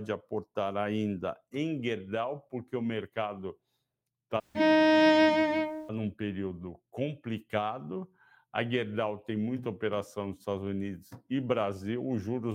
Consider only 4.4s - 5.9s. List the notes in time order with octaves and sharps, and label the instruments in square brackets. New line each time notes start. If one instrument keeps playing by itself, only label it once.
[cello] D#4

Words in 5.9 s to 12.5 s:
num período complicado. A Gerdau tem muita operação nos Estados Unidos e Brasil, os juros